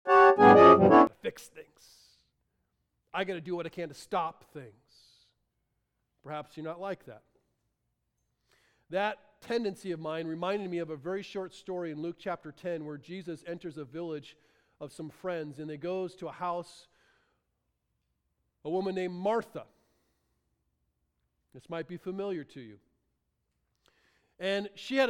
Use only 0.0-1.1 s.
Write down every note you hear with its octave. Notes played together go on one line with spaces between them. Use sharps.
G4 C#5 F#5 A5
A2 G3 B3 D4 G#4 G#5
F#2 F3 G#4 D5 D#5
E2 G2 B2 F3 G3
B3 C#4 D4 E4 A4 C#5